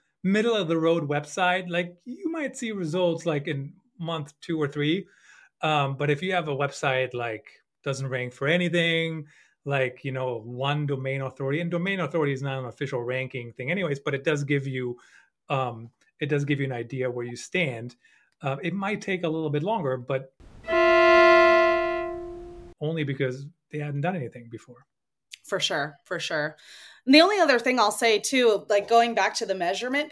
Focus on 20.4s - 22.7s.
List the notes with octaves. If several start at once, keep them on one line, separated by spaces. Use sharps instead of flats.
F4 E5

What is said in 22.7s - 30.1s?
only because they hadn't done anything before. For sure, for sure. And the only other thing I'll say too, like going back to the measurement